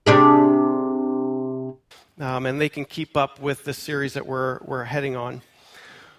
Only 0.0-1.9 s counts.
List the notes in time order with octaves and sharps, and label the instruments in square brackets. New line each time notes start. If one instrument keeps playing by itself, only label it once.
[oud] C3 D4 G#4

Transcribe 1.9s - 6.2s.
Um, and they can keep up with the series that we're, we're heading on.